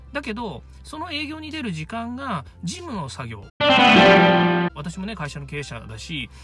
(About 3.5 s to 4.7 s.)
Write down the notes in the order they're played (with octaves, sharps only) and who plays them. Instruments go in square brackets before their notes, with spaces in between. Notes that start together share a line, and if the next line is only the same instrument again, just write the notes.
[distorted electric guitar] D4
C4
B3
A3
[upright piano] F3 [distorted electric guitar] G3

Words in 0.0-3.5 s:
だけど、その営業に出る時間が、事務の作業。